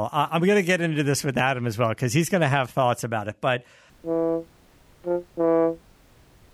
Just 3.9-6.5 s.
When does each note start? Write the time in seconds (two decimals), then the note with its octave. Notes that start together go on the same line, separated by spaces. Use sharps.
4.06 E3
5.05 F3
5.38 E3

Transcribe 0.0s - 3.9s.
Uh, I'm going to get into this with Adam as well because he's going to have thoughts about it. But